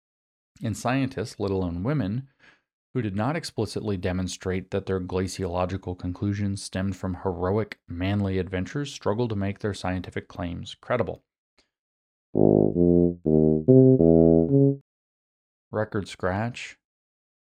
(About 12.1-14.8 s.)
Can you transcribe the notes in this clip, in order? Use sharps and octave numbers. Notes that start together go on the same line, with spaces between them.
G#1
F2
D#2
C3
E2
C#3